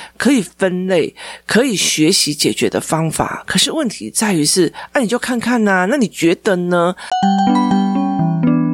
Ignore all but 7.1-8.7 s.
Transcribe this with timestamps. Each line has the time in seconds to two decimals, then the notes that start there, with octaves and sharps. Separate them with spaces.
7.12 F#5
7.23 G3 G5
7.38 G5
7.47 B3 D4
7.55 B5
7.71 G3 G5
7.95 C#4
8.19 E3
8.43 B3 D4